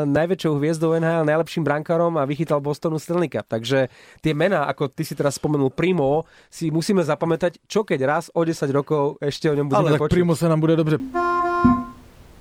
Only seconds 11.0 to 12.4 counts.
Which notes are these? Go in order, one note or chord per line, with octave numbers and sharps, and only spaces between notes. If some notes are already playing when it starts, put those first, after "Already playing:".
Already playing: C4
F4
F4
B3